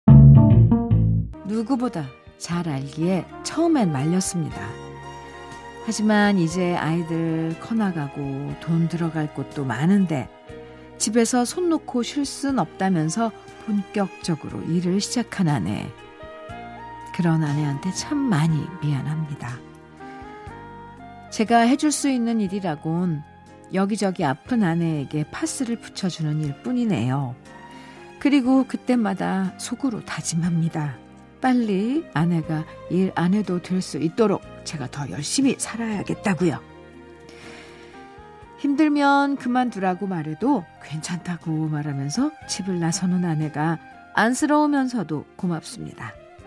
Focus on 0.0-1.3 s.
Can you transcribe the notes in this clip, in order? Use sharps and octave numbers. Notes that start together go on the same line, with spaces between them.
C2 C#3 A3
A2 A3 D4
A1 A#2
A#3
A1